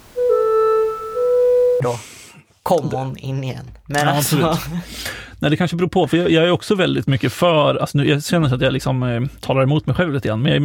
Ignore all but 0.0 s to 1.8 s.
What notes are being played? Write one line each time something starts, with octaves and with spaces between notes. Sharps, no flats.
B4
A4
B4